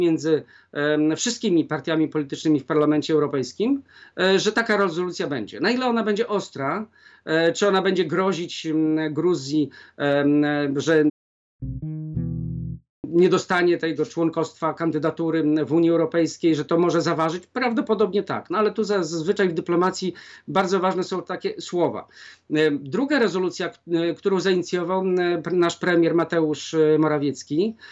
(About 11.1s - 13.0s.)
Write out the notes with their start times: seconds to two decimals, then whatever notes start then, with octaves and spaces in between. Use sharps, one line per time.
11.62 A#1 C3
11.82 D#3
12.14 C#2 B2 E3 B3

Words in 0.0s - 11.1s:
między wszystkimi partiami politycznymi w Parlamencie Europejskim, e, że taka rezolucja będzie. Na ile ona będzie ostra, czy ona będzie grozić mm, Gruzji, że